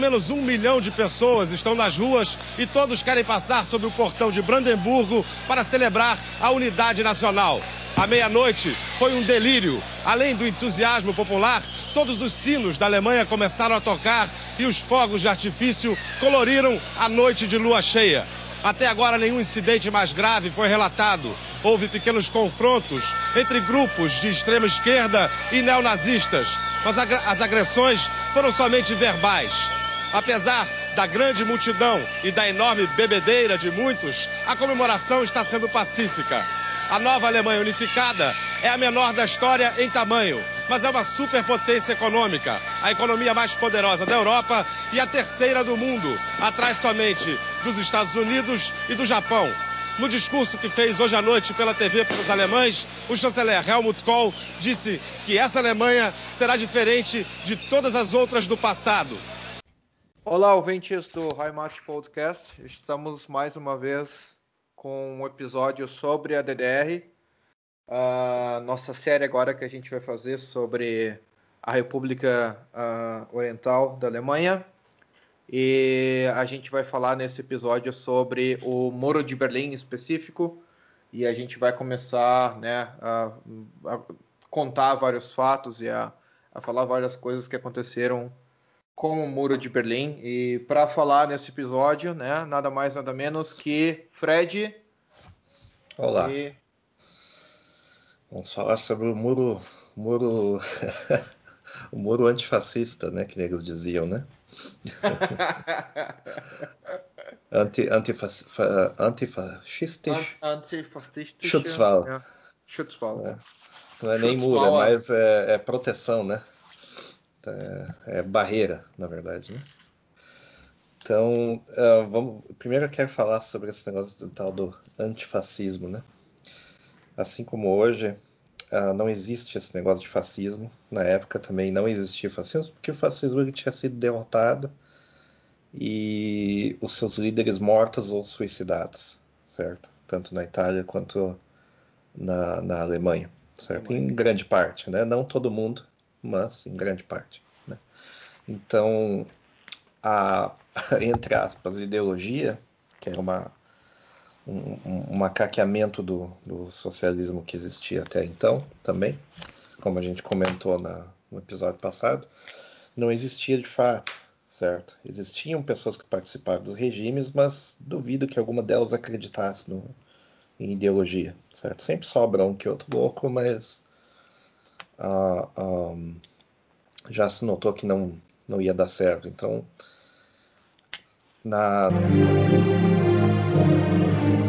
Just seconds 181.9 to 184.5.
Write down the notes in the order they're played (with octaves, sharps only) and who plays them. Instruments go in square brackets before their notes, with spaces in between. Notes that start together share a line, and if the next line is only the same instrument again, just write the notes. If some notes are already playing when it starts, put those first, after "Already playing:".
Already playing: [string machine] G2 D3 F3
G4
G#2 F3
G#2 D#3 F4
G2 D3 F3 D#4
G#2 D#3 D4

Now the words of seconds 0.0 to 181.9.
menos um milhão de pessoas estão nas ruas e todos querem passar sob o portão de Brandemburgo para celebrar a unidade nacional. À meia-noite foi um delírio. Além do entusiasmo popular, todos os sinos da Alemanha começaram a tocar e os fogos de artifício coloriram a noite de lua cheia. Até agora, nenhum incidente mais grave foi relatado. Houve pequenos confrontos entre grupos de extrema esquerda e neonazistas, mas as agressões foram somente verbais. Apesar da grande multidão e da enorme bebedeira de muitos, a comemoração está sendo pacífica. A nova Alemanha unificada é a menor da história em tamanho, mas é uma superpotência econômica, a economia mais poderosa da Europa e a terceira do mundo, atrás somente dos Estados Unidos e do Japão. No discurso que fez hoje à noite pela TV para os alemães, o chanceler Helmut Kohl disse que essa Alemanha será diferente de todas as outras do passado. Olá, ouvintes do Heimat Podcast. Estamos mais uma vez com um episódio sobre a DDR. Uh, nossa série agora que a gente vai fazer sobre a República uh, Oriental da Alemanha. E a gente vai falar nesse episódio sobre o Muro de Berlim em específico. E a gente vai começar né, a, a contar vários fatos e a, a falar várias coisas que aconteceram com o Muro de Berlim. E para falar nesse episódio, né, nada mais nada menos que Fred. Olá. E... Vamos falar sobre o muro, muro, o muro antifascista, né, que eles diziam, né? Anti, antifascistisch. Antifascistisch. Schutzwall. Ja. Schutzwall. É. Não é nem muro, é mais é, é proteção, né? É, é, barreira, na verdade, né? Então, uh, vamos, primeiro eu quero falar sobre esse negócio do tal do antifascismo, né? Assim como hoje uh, não existe esse negócio de fascismo, na época também não existia fascismo, porque o fascismo tinha sido derrotado e os seus líderes mortos ou suicidados, certo? Tanto na Itália quanto na, na Alemanha, certo? Em grande parte, né? Não todo mundo, mas em grande parte. Né? Então, a, entre aspas, ideologia, que era uma, um, um macaqueamento do, do, socialismo que existia até então também, como a gente comentou na, no episódio passado, não existia de fato, certo? Existiam pessoas que participavam dos regimes, mas duvido que alguma delas acreditasse no, em ideologia, certo? Sempre sobra um que outro louco, mas uh, um, já se notou que não, não ia dar certo. Então, na,